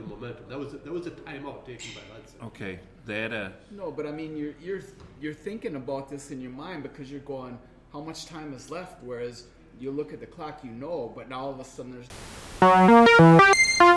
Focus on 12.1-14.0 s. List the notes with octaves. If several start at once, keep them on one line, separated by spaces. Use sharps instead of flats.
F#3
A#3
A#4
E3
G4
C7
F4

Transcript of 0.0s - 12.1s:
momentum. That was a, that was a timeout taken by Hudson. okay, they had uh, a No, but I mean, you're you're you're thinking about this in your mind because you're going, how much time is left? Whereas you look at the clock, you know, but now all of a sudden there's